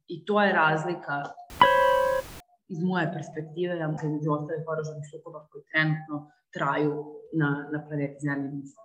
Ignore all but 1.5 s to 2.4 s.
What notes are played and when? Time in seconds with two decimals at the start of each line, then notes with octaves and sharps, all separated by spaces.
1.61 C5 C#5 B5